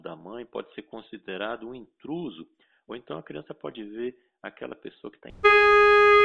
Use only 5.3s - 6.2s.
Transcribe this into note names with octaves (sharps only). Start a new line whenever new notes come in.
G#4